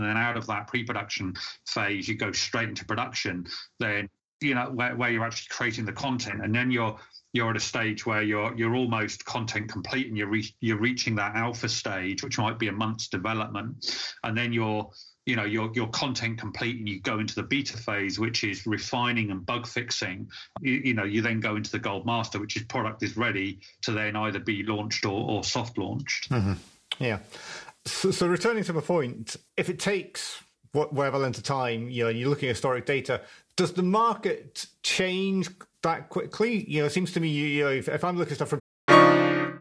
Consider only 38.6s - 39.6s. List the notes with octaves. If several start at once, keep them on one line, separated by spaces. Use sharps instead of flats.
C#3 F3 D4 D#4 C#6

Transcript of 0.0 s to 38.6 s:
And then out of that pre-production phase you go straight into production then you know where, where you're actually creating the content. And then you're you're at a stage where you're you're almost content complete and you're re- you're reaching that alpha stage, which might be a month's development, and then you're you know your your content complete and you go into the beta phase which is refining and bug fixing you, you, know you then go into the gold master which is product is ready to then either be launched or, or soft launched. Mm-hmm. yeah. So, so, returning to my point if it takes whatever length of time you know you're looking at historic data does the market change that quickly? You know it seems to me you know if, if i'm looking at stuff from